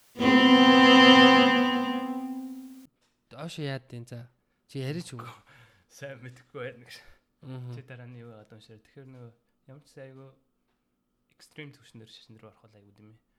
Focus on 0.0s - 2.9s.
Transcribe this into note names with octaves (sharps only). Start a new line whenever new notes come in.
B3 C4